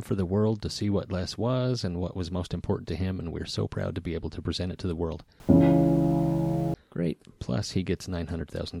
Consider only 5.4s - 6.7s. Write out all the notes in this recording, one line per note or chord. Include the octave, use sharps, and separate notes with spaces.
C#2 C#3 E3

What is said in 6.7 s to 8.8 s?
great. Plus he gets nine hundred thousand